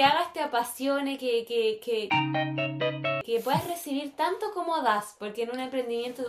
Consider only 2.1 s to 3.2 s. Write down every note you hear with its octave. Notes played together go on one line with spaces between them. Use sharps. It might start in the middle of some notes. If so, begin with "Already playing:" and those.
C#3 G#3 D#4 G5 A#5
D#5 G5
C#5 E5
B4 D#5
C#5 E5